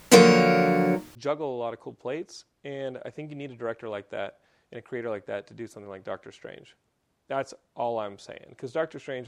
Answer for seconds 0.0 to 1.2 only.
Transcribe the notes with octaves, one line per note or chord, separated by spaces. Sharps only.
D3 F3 F#3 A#3 A#4 C#5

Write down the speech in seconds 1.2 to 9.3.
juggle a lot of cool plates, and I think you need a director like that and a creator like that to do something like Doctor Strange. That's all I'm saying. Because Doctor Strange,